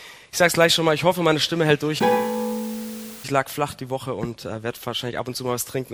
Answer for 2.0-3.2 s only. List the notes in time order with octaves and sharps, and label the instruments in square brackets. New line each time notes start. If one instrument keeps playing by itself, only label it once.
[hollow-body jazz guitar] A3 G4 B4 G#5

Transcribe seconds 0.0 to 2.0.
ich sage es gleich schon mal, ich hoffe, meine Stimme hält durch.